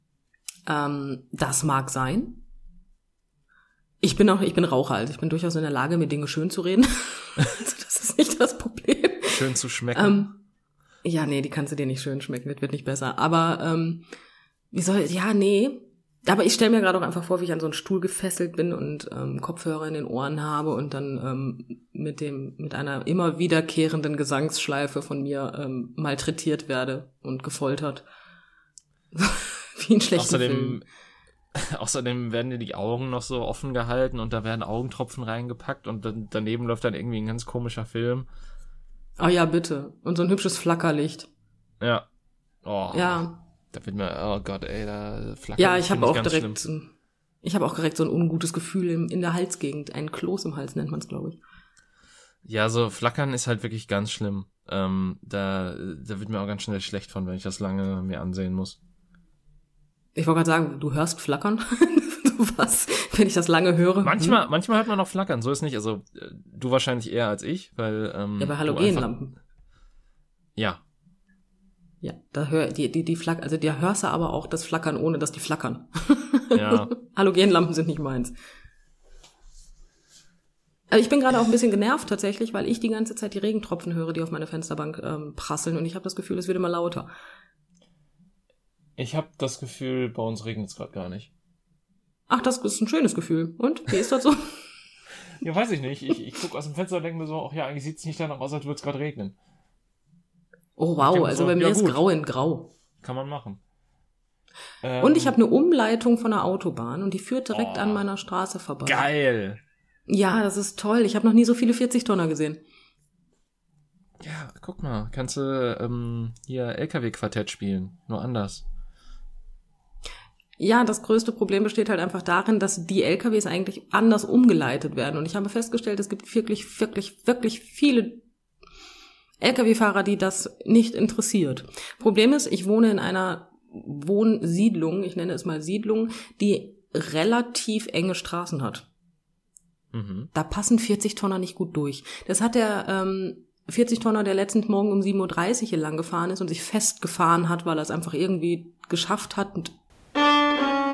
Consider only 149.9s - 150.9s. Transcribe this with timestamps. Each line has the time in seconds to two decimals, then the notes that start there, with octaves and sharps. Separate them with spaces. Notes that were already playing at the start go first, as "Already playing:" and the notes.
150.15 D4
150.58 C#4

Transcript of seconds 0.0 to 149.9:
ähm, das mag sein. Ich bin auch, ich bin Raucher, also ich bin durchaus in der Lage, mir Dinge schön zu reden. also das ist nicht das Problem. Schön zu schmecken. Ähm, ja, nee, die kannst du dir nicht schön schmecken, das wird nicht besser. Aber ähm, wie soll, ja, nee. Aber ich stelle mir gerade auch einfach vor, wie ich an so einen Stuhl gefesselt bin und ähm, Kopfhörer in den Ohren habe und dann ähm, mit dem mit einer immer wiederkehrenden Gesangsschleife von mir ähm, malträtiert werde und gefoltert. wie in schlechten Außerdem, Filmen. außerdem werden dir die Augen noch so offen gehalten und da werden Augentropfen reingepackt und dann, daneben läuft dann irgendwie ein ganz komischer Film. Oh ja, bitte. Und so ein hübsches Flackerlicht. Ja. Oh, Ja. Da wird mir, oh Gott, ey, da flackert Ja, ich habe auch direkt, schlimm. so ein- ich habe auch direkt so ein ungutes Gefühl im, in der Halsgegend. Ein Kloß im Hals nennt man es, glaube ich. Ja, so flackern ist halt wirklich ganz schlimm. Ähm, da, da wird mir auch ganz schnell schlecht von, wenn ich das lange mir ansehen muss. Ich wollte gerade sagen, du hörst flackern. du was, wenn ich das lange höre. Manchmal, manchmal hört man noch flackern, so ist nicht. Also äh, du wahrscheinlich eher als ich, weil ähm, Hm. Ja, bei Halogenlampen. Ja, Ja, da hör, die, die, die flack, also da hörst du aber auch das Flackern, ohne dass die flackern. ja. Halogenlampen sind nicht meins. Also ich bin gerade auch ein bisschen genervt tatsächlich, weil ich die ganze Zeit die Regentropfen höre, die auf meine Fensterbank ähm, prasseln und ich habe das Gefühl, es wird immer lauter. Ich habe das Gefühl, bei uns regnet es gerade gar nicht. Ach, das ist ein schönes Gefühl. Und? Wie ist das so? Ja, weiß ich nicht. Ich, ich gucke aus dem Fenster und denke mir so, ach ja, eigentlich sieht's nicht danach aus, als würde es gerade regnen. Oh wow, also so, bei mir ja, ist gut. grau in grau. Kann man machen. Ähm, Und ich habe eine Umleitung von der Autobahn und die führt direkt Oh. an meiner Straße vorbei. Geil. Ja, das ist toll. Ich habe noch nie so viele 40-Tonner gesehen. Ja, guck mal, kannst du ähm, hier LKW-Quartett spielen, nur anders. Ja, das größte Problem besteht halt einfach darin, dass die LKWs eigentlich anders umgeleitet werden. Und ich habe festgestellt, es gibt wirklich, wirklich, wirklich viele LKW-Fahrer, die das nicht interessiert. Problem ist, ich wohne in einer Wohnsiedlung, ich nenne es mal Siedlung, die relativ enge Straßen hat. Mhm. Da passen 40 Tonner nicht gut durch. Das hat der ähm, 40 Tonner, der letzten Morgen um 7.30 Uhr hier lang gefahren ist und sich festgefahren hat, weil er es einfach irgendwie geschafft hat,